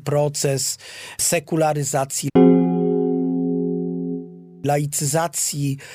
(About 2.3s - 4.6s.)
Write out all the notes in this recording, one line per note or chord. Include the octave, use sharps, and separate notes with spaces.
F3 C4 F#4 G#4